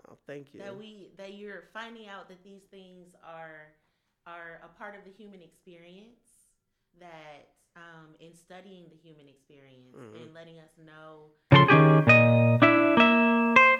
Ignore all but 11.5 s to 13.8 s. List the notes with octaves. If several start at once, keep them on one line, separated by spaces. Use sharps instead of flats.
C#3 F3 A4 A#4 C6
D#3 C#4 G4 G#4
A#2 D#5
D4 E4 E5
A#3 E5
C5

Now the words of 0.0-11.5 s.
Oh, thank you. That we that you're finding out that these things are are a part of the human experience that um, in studying the human experience Mm-hmm. and letting us know